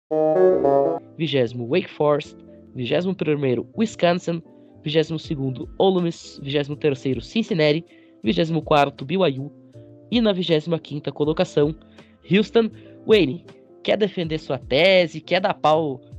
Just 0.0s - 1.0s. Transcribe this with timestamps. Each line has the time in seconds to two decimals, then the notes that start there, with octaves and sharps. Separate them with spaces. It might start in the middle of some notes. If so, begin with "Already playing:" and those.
0.11 D#3
0.35 F#3
0.51 C2
0.64 C#3
0.85 E3